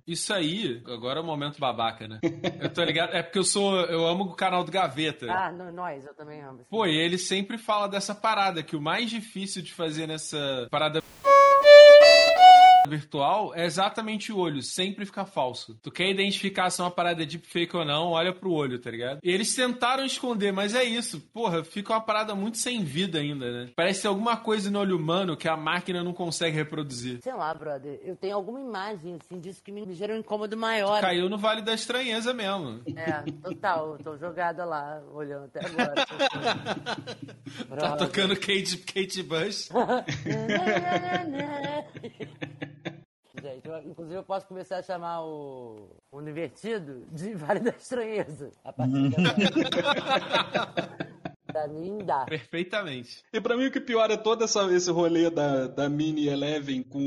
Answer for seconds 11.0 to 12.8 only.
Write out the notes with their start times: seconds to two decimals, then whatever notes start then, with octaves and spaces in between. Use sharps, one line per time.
11.25 C#5
11.63 D5
12.01 E5
12.38 F#5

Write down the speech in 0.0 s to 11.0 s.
Isso aí, agora é o momento babaca, né? Eu tô ligado, é porque eu sou, eu amo o canal do Gaveta. Ah, no- nós, eu também amo. Pô, e ele sempre fala dessa parada, que o mais difícil de fazer nessa parada